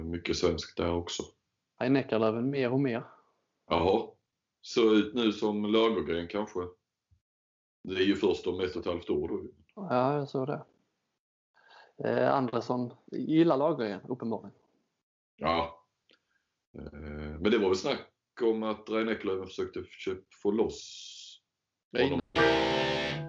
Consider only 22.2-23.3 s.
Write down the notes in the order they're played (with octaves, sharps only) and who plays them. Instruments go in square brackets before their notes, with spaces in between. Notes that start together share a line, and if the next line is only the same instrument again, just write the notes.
[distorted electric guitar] D2 [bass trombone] C3 [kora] E3 [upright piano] A#4 D6 G6